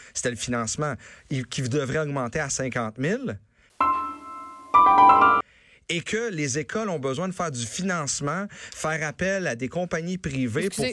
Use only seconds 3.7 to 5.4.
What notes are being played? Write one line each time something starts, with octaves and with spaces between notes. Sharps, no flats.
C6 E6
B5 D6
G5 B5
G5 B5
C6 E6
D6 F6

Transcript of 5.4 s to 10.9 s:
et que les écoles ont besoin de faire du financement, faire appel à des compagnies privées Excusez.